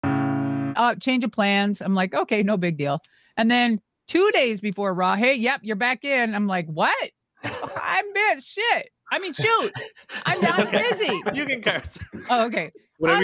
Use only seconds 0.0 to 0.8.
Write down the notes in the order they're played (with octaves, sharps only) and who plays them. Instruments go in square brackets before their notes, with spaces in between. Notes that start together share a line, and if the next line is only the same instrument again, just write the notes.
[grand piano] A2 C#3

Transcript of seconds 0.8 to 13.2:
oh, change of plans. I'm like, okay, no big deal. And then two days before Raw, hey, yep, you're back in. I'm like, what? I'm busy. Shit. I mean, shoot. I'm not busy. You can curse. Oh, okay. Whatever I'm